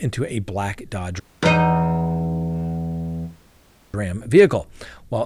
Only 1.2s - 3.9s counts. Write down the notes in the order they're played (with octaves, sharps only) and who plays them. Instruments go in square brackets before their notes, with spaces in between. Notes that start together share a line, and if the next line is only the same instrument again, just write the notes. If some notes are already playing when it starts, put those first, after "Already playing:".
[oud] E2 D#4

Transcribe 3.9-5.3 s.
Ram vehicle. While